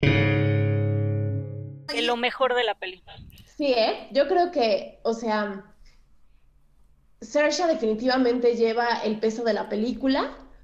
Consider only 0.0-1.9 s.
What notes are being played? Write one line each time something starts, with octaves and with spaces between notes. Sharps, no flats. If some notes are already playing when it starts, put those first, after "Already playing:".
G#2 C#3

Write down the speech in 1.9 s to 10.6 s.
Es lo mejor de la película. Sí, ¿eh? Yo creo que, o sea, Saoirse definitivamente lleva el peso de la película,